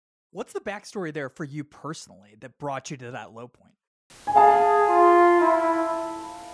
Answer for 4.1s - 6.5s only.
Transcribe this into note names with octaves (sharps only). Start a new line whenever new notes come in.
G#5
G#4 F5 A5
F4
E4